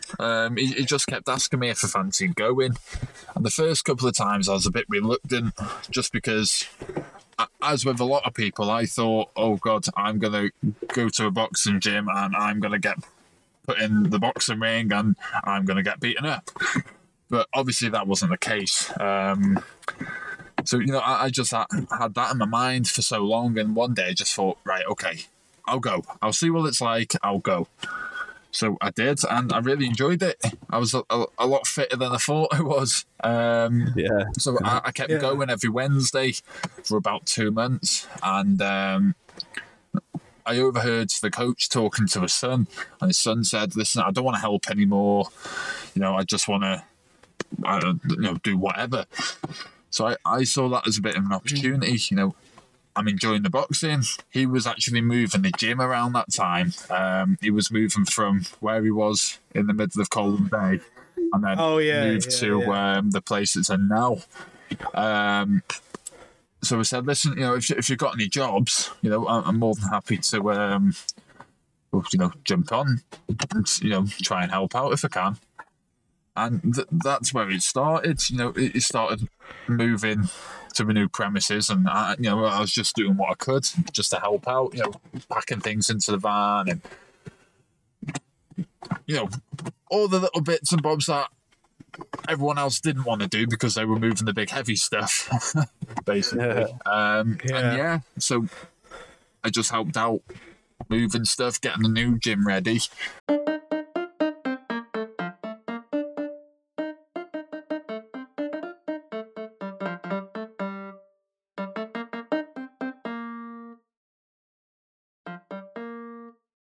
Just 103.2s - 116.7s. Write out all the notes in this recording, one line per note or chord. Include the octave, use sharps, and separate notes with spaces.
D4
D#4
D#4
F4
D#4
C4
A#3
A3
F3
A3
A#3
D4
D4
D#4
F4
D#4
D#4
D#4
A3
C4
D4
D#4
F4
D#4
A3
A3
G3
G3
F3
F3
G3
A3
G3
G3
A3
A#3
A#3
D#4
C4
C4
A#3
F3
G3
A#3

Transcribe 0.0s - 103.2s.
Um, he, he just kept asking me if I fancied going, and the first couple of times I was a bit reluctant, just because, as with a lot of people, I thought, "Oh God, I'm gonna go to a boxing gym and I'm gonna get put in the boxing ring and I'm gonna get beaten up." But obviously, that wasn't the case. Um, so you know, I, I just had, had that in my mind for so long, and one day I just thought, right, okay, I'll go. I'll see what it's like. I'll go. So I did, and I really enjoyed it. I was a, a, a lot fitter than I thought I was. Um, Yeah, so I, I kept Yeah. going every Wednesday for about two months, and um, I overheard the coach talking to his son, and his son said, "Listen, I don't want to help anymore. You know, I just want to, I don't, you know, do whatever." So I, I saw that as a bit of an opportunity. You know, I'm enjoying the boxing. He was actually moving the gym around that time. Um, he was moving from where he was in the middle of Colwyn Bay, and then Oh, yeah, moved yeah, to yeah. Um, the place it's in now. Um, so I said, listen, you know, if, if you've got any jobs, you know, I'm, I'm more than happy to, um, you know, jump on and, you know, try and help out if I can. And th- that's where it started. You know, it started moving to the new premises, and I, you know, I was just doing what I could just to help out. You know, packing things into the van and you know, all the little bits and bobs that everyone else didn't want to do because they were moving the big heavy stuff, basically. Yeah. Um, Yeah. And yeah, so I just helped out moving stuff, getting the new gym ready.